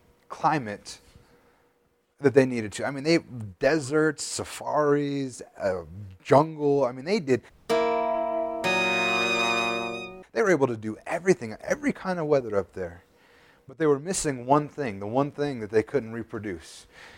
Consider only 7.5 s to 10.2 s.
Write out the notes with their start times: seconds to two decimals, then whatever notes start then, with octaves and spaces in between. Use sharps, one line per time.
7.70 A#3 E4
8.64 A#2 F#3 D#6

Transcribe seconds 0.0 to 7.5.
climate that they needed to. I mean, they deserts, safaris, uh, jungle. I mean, they did.